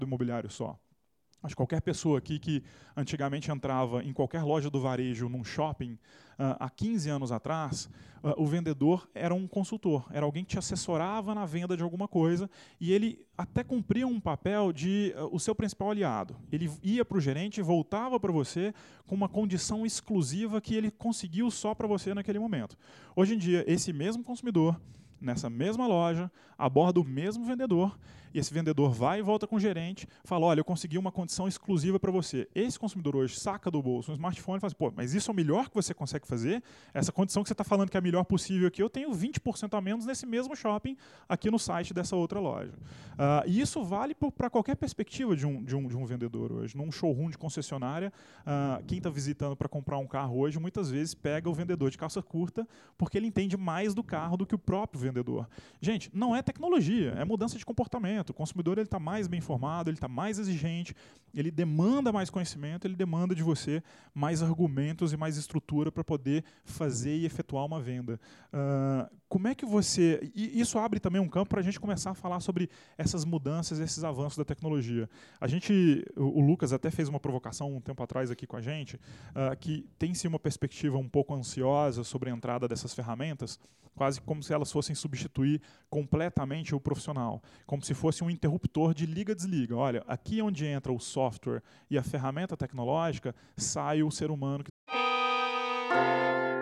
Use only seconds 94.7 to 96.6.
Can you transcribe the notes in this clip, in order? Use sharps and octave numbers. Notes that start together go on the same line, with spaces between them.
B3 A#4 G5 D#6
C3 F4 A4 F5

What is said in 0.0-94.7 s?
imobiliário só. Acho que qualquer pessoa aqui que antigamente entrava em qualquer loja do varejo, num shopping, uh, há 15 anos atrás, uh, o vendedor era um consultor, era alguém que te assessorava na venda de alguma coisa e ele até cumpria um papel de uh, o seu principal aliado. Ele ia para o gerente e voltava para você com uma condição exclusiva que ele conseguiu só para você naquele momento. Hoje em dia, esse mesmo consumidor nessa mesma loja, aborda o mesmo vendedor, e esse vendedor vai e volta com o gerente, fala: Olha, eu consegui uma condição exclusiva para você. Esse consumidor hoje saca do bolso um smartphone e fala: assim, Pô, mas isso é o melhor que você consegue fazer? Essa condição que você está falando que é a melhor possível aqui, eu tenho 20% a menos nesse mesmo shopping aqui no site dessa outra loja. Uh, e isso vale para qualquer perspectiva de um, de, um, de um vendedor hoje. Num showroom de concessionária, uh, quem está visitando para comprar um carro hoje, muitas vezes pega o vendedor de calça curta porque ele entende mais do carro do que o próprio vendedor. Gente, não é tecnologia, é mudança de comportamento. O consumidor está mais bem informado, ele está mais exigente, ele demanda mais conhecimento, ele demanda de você mais argumentos e mais estrutura para poder fazer e efetuar uma venda. Uh, como é que você. E isso abre também um campo para a gente começar a falar sobre essas mudanças, esses avanços da tecnologia. A gente. O, Lucas até fez uma provocação um tempo atrás aqui com a gente, uh, que tem-se uma perspectiva um pouco ansiosa sobre a entrada dessas ferramentas, quase como se elas fossem substituir completamente o profissional, como se fosse um interruptor de liga-desliga. Olha, aqui onde entra o software e a ferramenta tecnológica, sai o ser humano que